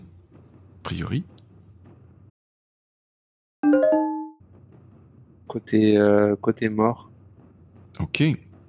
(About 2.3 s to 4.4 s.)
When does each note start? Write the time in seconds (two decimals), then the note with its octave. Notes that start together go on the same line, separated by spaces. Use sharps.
3.63 D4
3.73 C5
3.83 D#5
3.92 D#4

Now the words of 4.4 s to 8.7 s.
Côté, euh, côté mort. Ok.